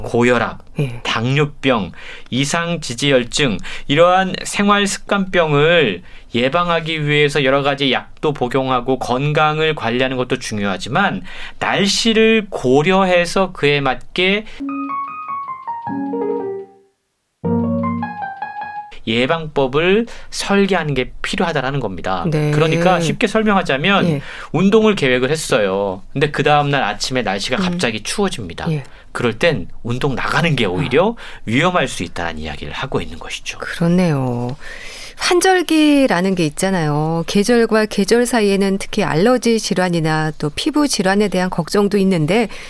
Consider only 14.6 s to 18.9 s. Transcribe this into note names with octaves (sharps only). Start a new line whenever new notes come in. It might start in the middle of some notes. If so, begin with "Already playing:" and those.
Already playing: C#4
D#6
C#6
D#6
C#6
C6
A#5
A#2 G3 C#4 G#5
A#4
G#4
A#4
G4
G2 F3 A#3 A#4
C#5
C6
G#5
G5
G#5
G#5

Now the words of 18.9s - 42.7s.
예방법을 설계하는 게 필요하다라는 겁니다. 네. 그러니까 쉽게 설명하자면 예. 운동을 계획을 했어요. 근데 그 다음 날 아침에 날씨가 갑자기 추워집니다. 예. 그럴 땐 운동 나가는 게 오히려 위험할 수 있다는 이야기를 하고 있는 것이죠. 그렇네요. 환절기라는 게 있잖아요. 계절과 계절 사이에는 특히 알러지 질환이나 또 피부 질환에 대한 걱정도 있는데